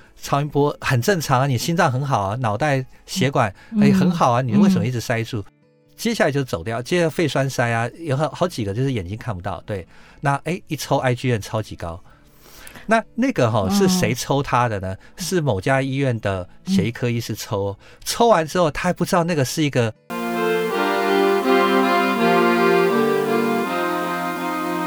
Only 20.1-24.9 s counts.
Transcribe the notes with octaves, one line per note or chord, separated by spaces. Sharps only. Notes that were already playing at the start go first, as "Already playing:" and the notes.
Already playing: F3 A#3 F4
A4 C5
G3 D4 F4 G4 A#4
G4
G3 C4 F4 G4
F4
F3 A#3 F4 G4
G4
D3 G3 A#3
F4
F3 C4 D#4
F4
F3 C4 D#4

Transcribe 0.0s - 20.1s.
超音波很正常啊，你心脏很好啊，脑袋血管哎很好啊，你为什么一直塞住？接下来就走掉，接着肺栓塞啊，有好好几个就是眼睛看不到，对，那哎一抽 IgM 超级高，那那个哈是谁抽他的呢？是某家医院的血液科医师抽，抽完之后他还不知道那个是一个。